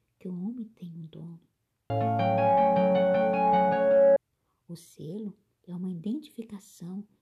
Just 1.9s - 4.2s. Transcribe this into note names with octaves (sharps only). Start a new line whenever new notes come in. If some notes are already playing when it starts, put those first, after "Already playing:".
Already playing: A2 C#4 F5
A3
F#3 G5
C#4 G#5
A3 G5
F#3 G5
A3 F#5
A3 G5
C#4 G#5
F#3 F#5
F#3 C#5
C#4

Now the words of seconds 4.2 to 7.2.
O selo é uma identificação